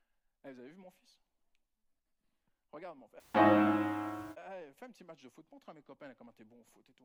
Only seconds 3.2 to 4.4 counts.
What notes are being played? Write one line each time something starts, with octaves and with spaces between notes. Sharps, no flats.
G#2 C#4 E4 C5 D#5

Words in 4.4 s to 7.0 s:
Eh, fais un petit match de foot. Montre à mes copains comment tu es bon foot et tout.